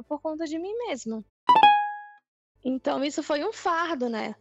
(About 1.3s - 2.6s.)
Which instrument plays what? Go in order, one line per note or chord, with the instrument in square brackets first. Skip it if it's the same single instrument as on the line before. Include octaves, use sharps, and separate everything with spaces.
[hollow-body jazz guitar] B5
A5
G#5